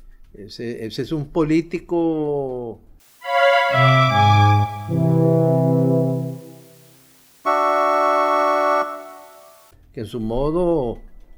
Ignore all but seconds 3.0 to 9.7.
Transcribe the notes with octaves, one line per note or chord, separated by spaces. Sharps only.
C#5 F5 B5
C3 E5 D6
G#2 G#5
C3 E3
D4 F#4 E5 C#6